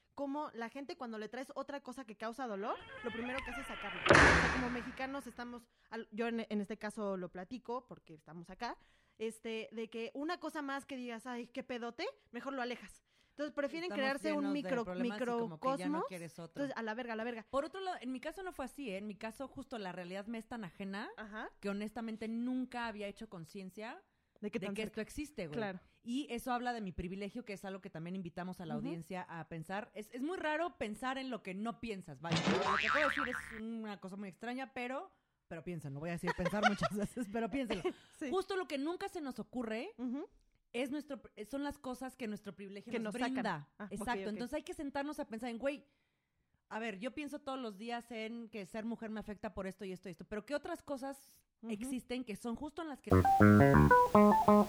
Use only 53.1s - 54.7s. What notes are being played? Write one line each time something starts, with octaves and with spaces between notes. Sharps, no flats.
F#2
G5
G#2
C#3
D2
B4
G#3
A5
G#3